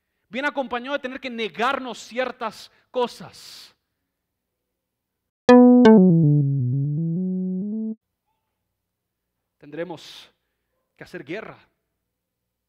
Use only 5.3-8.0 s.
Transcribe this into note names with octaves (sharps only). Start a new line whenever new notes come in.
B3
A3
F#3
E3
D3
C#3
B2
C#3
D3
E3
F#3
G#3
A3